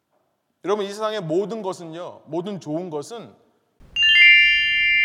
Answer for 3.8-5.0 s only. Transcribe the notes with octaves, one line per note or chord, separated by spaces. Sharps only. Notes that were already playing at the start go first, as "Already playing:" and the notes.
F7
A6
G7
C7
D7